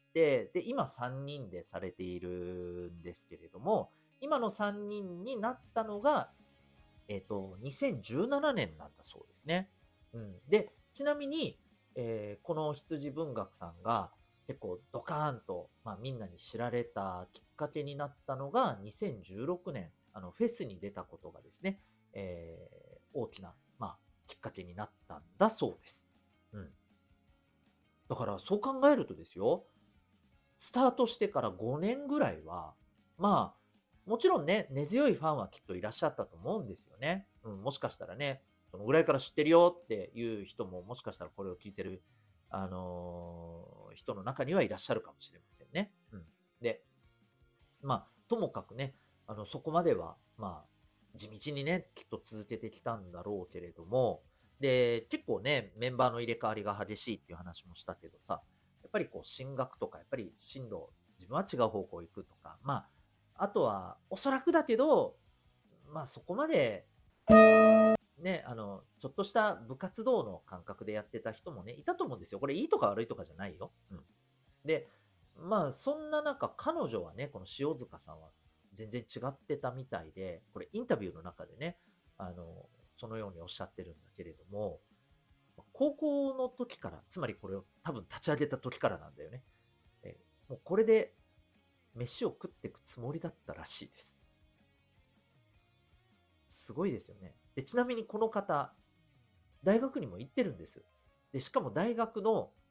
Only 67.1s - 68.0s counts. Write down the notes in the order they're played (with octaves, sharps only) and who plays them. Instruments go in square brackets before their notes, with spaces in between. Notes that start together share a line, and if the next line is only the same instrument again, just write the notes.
[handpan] A3 D#5 [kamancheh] E5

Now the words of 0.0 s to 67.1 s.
て、で、今3人でされているんですけれども、今の3人になったのが、えっ、と、2017年なんだそうですね。うん。で、ちなみに、えーこの羊文学さんが 結構ドカーンと、まあ、みんなに知られたきっかけになったのが2016年、あの、フェスに出たことがですね、えー、大きな、まあ、きっかけになったんだそうです。うん。だから、そう考えるとですよ、スタートしてから5年ぐらいは、まあ、もちろんね、根強いファンはきっといらっしゃったと思うんですよね。うん、もしかしたらね、そのぐらいから知ってるよっていう人も、もしかしたらこれを聞いてる、あのー、人の中にはいらっしゃるかもしれませんね。うん。で、まあ、ともかくね、あの、そこまでは、まあ、地道にね、きっと続けてきたんだろうけれども、で、結構ね、メンバーの入れ替わりが激しいっていう話もしたけどさ、やっぱりこう、進学とか、やっぱり進路、自分は違う方向行くとか、まあ、あとは、おそらくだけど、まあそこまで、